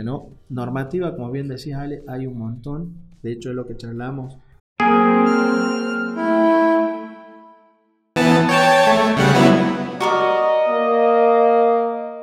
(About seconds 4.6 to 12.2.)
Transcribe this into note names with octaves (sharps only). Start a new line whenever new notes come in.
F#3 A#3 C4 G#4 A#4
F6
A3 E4 G5
E3 B3 A5
C#5 G5 A5
A3
C#3 G3 F#5
F#3 B3 E4
F#4 A#4 D5 D#5
A#3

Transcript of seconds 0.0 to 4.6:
¿no? Normativa, como bien decías, Ale, hay un montón. De hecho, es lo que charlamos.